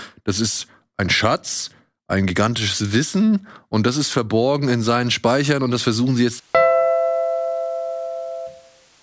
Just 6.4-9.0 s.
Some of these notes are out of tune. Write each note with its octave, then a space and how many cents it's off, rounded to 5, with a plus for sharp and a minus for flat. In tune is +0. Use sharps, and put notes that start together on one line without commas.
C5 +0 E5 +20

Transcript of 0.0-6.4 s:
das ist ein Schatz, ein gigantisches Wissen und das ist verborgen in seinen Speichern und das versuchen sie jetzt